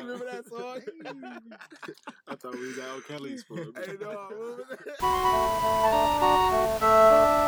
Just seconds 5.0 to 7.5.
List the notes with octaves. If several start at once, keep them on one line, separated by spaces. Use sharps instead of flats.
F#4 B5
C6
B5
A3
A3
A5
D4 A#5
F#4 A#5
A3
A3 E5
D4